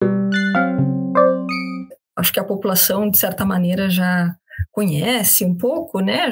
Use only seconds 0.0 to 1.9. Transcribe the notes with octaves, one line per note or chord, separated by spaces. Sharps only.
B2 G3
F#6 A6 C7
F#3 C4 F5
C#3
C5 D5
D#6 C#7 D7